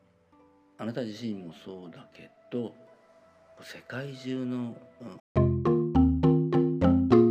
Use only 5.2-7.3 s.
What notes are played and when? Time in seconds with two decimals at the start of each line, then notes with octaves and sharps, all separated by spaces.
5.36 F2 C3 G#3 F4
5.65 D#3 A#3 F4
5.95 D#2 D#3 C4
6.23 D#3 C4 F4
6.53 D#3 C4 F4
6.81 F2 F3 G#3 C4
7.11 A#2 A#3 F4 G#4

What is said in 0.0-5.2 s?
あなた自身もそうだけど世界中の、